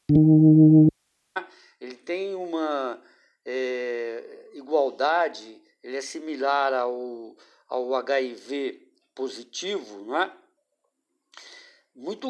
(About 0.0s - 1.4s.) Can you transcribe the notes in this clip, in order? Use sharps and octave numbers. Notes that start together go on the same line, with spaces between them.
D3
D#3